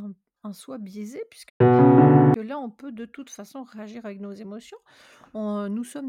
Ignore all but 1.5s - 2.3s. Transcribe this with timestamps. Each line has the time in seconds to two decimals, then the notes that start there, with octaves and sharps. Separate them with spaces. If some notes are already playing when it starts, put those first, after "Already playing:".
1.60 B2
1.79 C#3
1.98 D3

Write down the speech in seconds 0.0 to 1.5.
en en soi biaisé, puisque